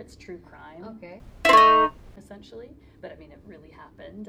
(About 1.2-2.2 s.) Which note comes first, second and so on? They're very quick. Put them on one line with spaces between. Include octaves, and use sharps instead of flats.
E4 C4 A3 D#4